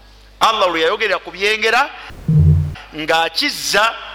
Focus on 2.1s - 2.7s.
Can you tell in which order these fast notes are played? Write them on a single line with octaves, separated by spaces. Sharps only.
D#3 D3 F2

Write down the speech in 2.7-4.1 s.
ngaakizza